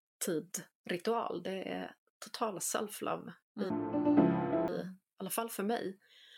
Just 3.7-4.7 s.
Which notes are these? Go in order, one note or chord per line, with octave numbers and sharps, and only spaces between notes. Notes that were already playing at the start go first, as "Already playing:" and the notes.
Already playing: A#1 A2 F3 A3
D4
D4
C#2 C#3 F3 E4
E4